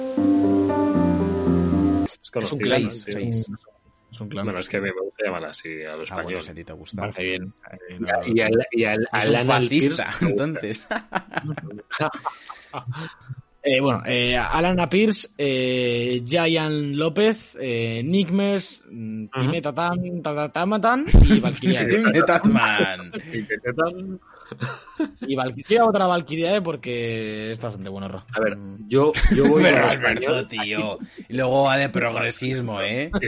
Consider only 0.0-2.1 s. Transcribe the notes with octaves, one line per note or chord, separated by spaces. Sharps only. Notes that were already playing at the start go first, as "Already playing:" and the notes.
Already playing: C4
G2
G3
D4
F2
G3
F2
G2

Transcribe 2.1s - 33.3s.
Es un clan. ¿no? Es un clan. Bueno, es que me gusta llamar así a lo Ah, bueno, a ti te gusta. parece bien. Eh, no- y al, y al, Es al un Alan fascista, entonces. Eh, bueno, eh, Alana Pierce, eh, Giant López, eh, Nick Mers, mm, Time y Valkyria. Tatman. Y Valkyria, otra Valkyria, eh, porque está bastante bueno, Ro. A ver, Mm, yo, yo voy Pero con Alberto, tío. Y luego va de progresismo, ¿eh?